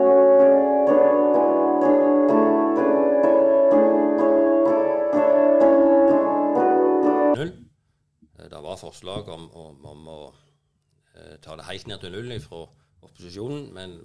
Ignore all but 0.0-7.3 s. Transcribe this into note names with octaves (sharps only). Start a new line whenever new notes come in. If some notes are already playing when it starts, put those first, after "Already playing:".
Already playing: A3 C#4 F#4 C#5
C#4 G#4 D5
B3 D4 A4 C#5
G#3 B3 E4
D4 G#4 C#5
A3 E4 A4
C#4 G#4 B4 D5
E4 A4 C#5 E5
A3 D4 G#4
E4 G#4 C#5
E4 A4 D5
D4 A4 C#5 E5
C#4 E4 A4 C#5
G#3 D4 A4
B3 F#4 B4
D4 A4 D5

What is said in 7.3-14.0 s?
null. Eh, det var forslag om, om, om å ta det helt ned til null fra opposisjonen, men,